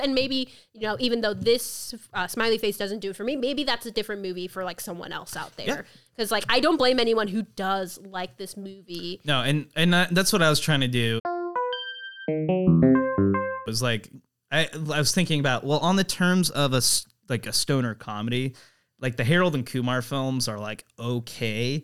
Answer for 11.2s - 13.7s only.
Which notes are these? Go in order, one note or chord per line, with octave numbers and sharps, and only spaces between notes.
F4
B4
G6
D#3
F#3
E2
C3
C5
G2
C5